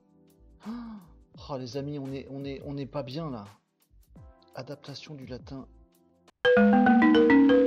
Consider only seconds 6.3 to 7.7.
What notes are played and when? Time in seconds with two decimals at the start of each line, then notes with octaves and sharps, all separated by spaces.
6.45 B4
6.57 G#3
6.73 B3
6.86 A#3
7.02 D#4
7.15 A#4
7.30 C#4
7.49 B4